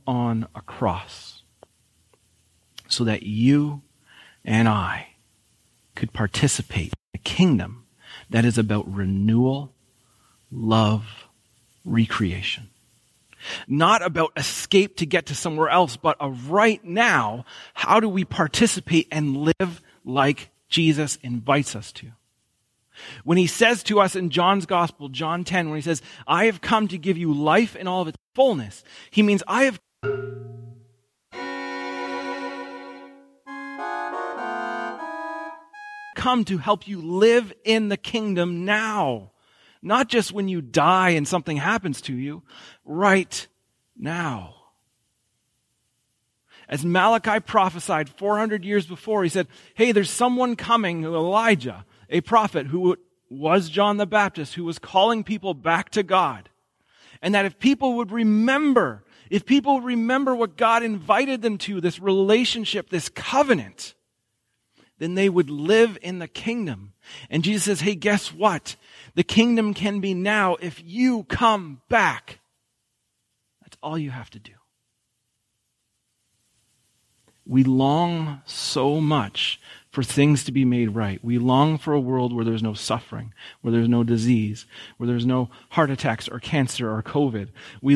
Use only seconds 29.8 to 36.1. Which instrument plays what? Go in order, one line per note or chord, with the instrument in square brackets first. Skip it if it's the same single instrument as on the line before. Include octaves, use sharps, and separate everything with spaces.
[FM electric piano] A#2 [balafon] G4 G#4
[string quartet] C#4 F#4 B4 G5 F6
[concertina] C#4 G#5 C6
D4 F4 G#4 F#5 G#5
D4 F4 F#4 A#4 C#5 D#5
A3 B3 F4 F#5 G5 F6
D#4 E4 G#5
G#5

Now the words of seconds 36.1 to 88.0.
come to help you live in the kingdom now. Not just when you die and something happens to you, right now. As Malachi prophesied 400 years before, he said, Hey, there's someone coming, Elijah, a prophet who was John the Baptist, who was calling people back to God. And that if people would remember, if people remember what God invited them to, this relationship, this covenant, then they would live in the kingdom. And Jesus says, Hey, guess what? The kingdom can be now if you come back all you have to do. We long so much for things to be made right. We long for a world where there's no suffering, where there's no disease, where there's no heart attacks or cancer or COVID. We